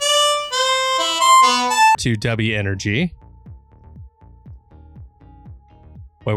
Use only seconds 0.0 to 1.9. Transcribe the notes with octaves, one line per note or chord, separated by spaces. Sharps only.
D5
C5
E4
C6
B3
A5